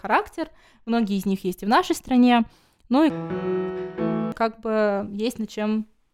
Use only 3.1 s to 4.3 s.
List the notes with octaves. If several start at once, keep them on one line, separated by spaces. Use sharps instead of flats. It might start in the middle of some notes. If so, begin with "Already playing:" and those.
Already playing: E3
F#3
E3 A3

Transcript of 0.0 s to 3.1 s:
характер, многие из них есть и в нашей стране, ну и